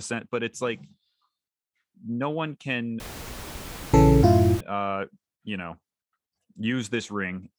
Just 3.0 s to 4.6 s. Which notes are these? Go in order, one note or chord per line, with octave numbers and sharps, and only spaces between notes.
A#1 C#3 E3 C#4 A4
F#2 A2 E4 F4